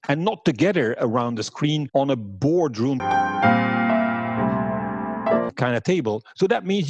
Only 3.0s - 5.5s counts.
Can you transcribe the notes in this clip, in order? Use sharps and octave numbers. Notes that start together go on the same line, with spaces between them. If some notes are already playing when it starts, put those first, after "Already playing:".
Already playing: G2 F3 C4 G5 C6
G5
A#2 G3 C4 F5
E5
D2 C3 G3
E5
F3 A#3 D5